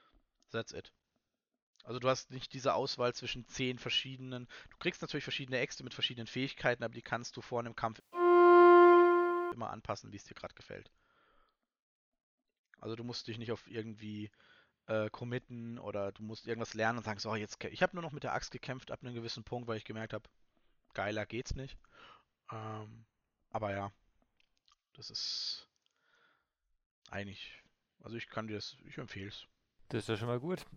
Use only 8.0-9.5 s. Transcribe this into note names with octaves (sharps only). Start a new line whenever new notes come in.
F4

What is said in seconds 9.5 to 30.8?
immer anpassen, wie es dir gerade gefällt. Also du musst dich nicht auf irgendwie äh, committen oder du musst irgendwas lernen und sagen, so, jetzt, ich habe nur noch mit der Axt gekämpft ab einem gewissen Punkt, weil ich gemerkt habe, geiler geht's nicht. Ähm, aber ja, das ist eigentlich, also ich kann dir das, ich empfehle es. Das ist ja schon mal gut.